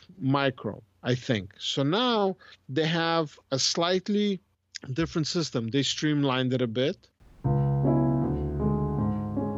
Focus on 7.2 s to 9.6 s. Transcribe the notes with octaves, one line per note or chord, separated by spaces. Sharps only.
C#2
B2 F#3 C#4 E4
D2
D3 G#3
G#2
G#3 C#4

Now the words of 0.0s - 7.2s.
micro, I think. So now they have a slightly different system. They streamlined it a bit.